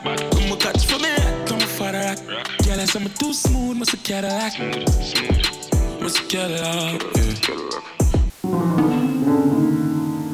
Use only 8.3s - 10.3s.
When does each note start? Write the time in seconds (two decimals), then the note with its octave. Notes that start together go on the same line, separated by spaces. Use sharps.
8.44 F#3
8.53 F3
8.60 E3
8.70 D#3
8.78 D3 B3
9.02 C4
9.22 C#3
9.27 D3 B3
9.51 D#3 A#3